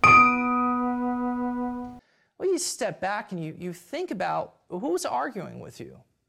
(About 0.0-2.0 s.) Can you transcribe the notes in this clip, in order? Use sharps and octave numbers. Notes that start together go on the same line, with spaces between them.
B3 D#6 D7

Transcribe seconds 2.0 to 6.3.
Well, you step back and you, you think about who's arguing with you.